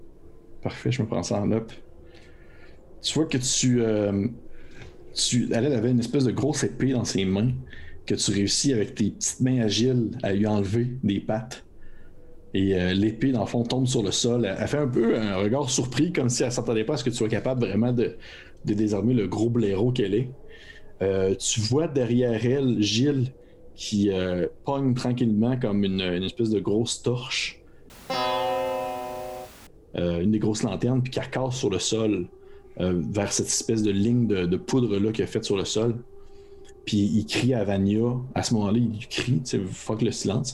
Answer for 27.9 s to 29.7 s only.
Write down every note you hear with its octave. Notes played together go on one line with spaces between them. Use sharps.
B2 C4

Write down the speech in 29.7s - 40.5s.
euh, une des grosses lanternes, puis qui casse sur le sol euh, vers cette espèce de ligne de, poudre-là qu'il a faite sur le sol. Puis il crie à Vania. À ce moment-là, il crie, tu sais, fuck le silence.